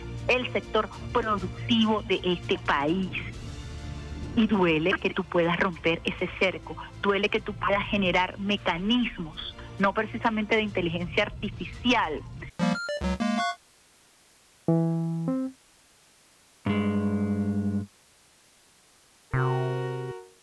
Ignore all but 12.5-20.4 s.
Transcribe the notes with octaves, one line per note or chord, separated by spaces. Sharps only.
F3 G3 A#3
F6
D5
C#2 F#3
G#3 A#3
F5 C#6 F#6
E3
C4
G2 G#3
C3 F#4 A#4